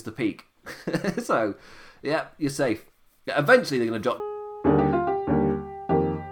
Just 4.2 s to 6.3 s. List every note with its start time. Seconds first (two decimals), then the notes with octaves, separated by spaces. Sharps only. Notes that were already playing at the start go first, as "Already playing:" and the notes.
Already playing: G#4
4.64 D#2 D3 G3 A#3 G#4
4.79 G4
4.93 F4
5.07 G4
5.27 D#2 D3 G3 A#3
5.89 F2 D#3 A#3 G4